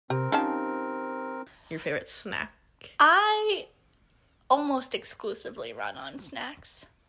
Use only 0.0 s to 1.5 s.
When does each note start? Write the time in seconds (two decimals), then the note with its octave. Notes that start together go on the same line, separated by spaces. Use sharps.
0.10 C3 C4 G4 A#4
0.32 F3 C#4 D#4 G4 G5 A5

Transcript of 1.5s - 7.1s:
Your favorite snack? I almost exclusively run on snacks.